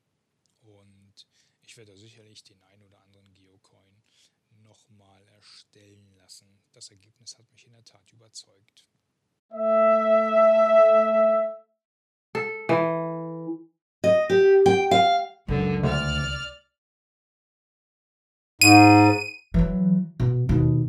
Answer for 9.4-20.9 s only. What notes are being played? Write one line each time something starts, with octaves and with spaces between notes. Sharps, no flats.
A3 E5
A4
E3
D#5
G4
G5
F5
C#2 F#2 D3
D2 D5 F6
G#2 D#7
E3 F#3
B2
D#2 B2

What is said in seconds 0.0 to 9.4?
Und ich werde sicherlich den einen oder anderen Geocoin nochmal erstellen lassen. Das Ergebnis hat mich in der Tat überzeugt.